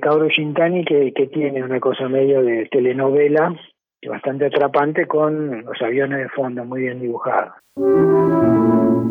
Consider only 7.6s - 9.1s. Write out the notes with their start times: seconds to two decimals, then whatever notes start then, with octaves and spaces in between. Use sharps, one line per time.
7.77 C#4 G4
7.93 E3
8.09 E4 F4
8.25 C#4
8.41 A#2
8.56 A3
8.72 C#4
8.88 A#2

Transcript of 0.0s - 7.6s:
Kaoru Shintani, que, que tiene una cosa medio de telenovela, bastante atrapante con los aviones de fondo muy bien dibujados.